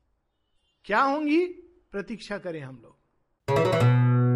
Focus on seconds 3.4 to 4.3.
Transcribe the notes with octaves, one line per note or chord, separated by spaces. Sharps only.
C#3
E3
F#3
E3
B2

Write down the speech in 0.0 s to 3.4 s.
क्या होंगी? प्रतीक्षा करें हम लोग।